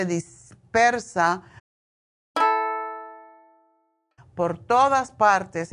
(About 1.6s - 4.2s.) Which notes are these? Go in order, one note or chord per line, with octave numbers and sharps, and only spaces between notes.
E4 A4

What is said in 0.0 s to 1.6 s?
dispersa